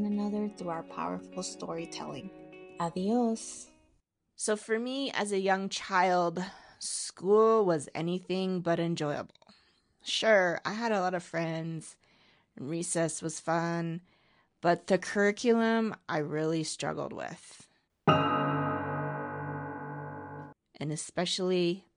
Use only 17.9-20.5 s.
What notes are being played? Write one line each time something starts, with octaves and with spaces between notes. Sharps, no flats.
G1 C#4 D#5 D#6 E6 F7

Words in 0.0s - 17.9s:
another through our powerful storytelling. Adios. So for me as a young child, school was anything but enjoyable. Sure, I had a lot of friends and recess was fun, but the curriculum I really struggled with,